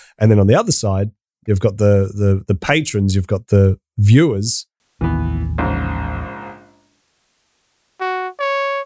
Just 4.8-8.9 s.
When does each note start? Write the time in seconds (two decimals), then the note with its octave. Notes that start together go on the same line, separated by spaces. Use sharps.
5.01 A1 D#2 E3 B3
5.58 A#1 G#2 C#3
8.00 F#4
8.39 C#5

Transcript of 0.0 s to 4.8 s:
And then on the other side, you've got the the the patrons, you've got the viewers